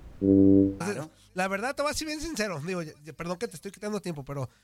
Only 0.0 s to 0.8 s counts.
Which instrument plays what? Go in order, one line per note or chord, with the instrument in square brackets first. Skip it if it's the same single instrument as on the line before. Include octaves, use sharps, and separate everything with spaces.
[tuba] G2